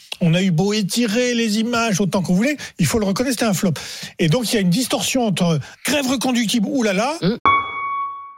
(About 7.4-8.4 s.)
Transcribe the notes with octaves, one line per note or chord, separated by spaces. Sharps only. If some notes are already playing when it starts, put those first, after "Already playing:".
C#6